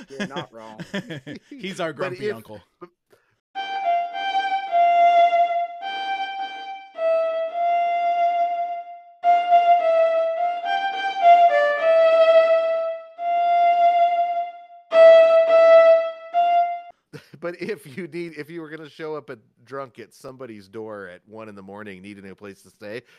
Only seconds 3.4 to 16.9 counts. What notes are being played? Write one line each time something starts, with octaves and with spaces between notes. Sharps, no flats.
G5
F5
G5
F5
G5
G5
E5
F5
F5
F5
E5
F5
G5
G5
F5
D5
E5
F5
E5
E5
F5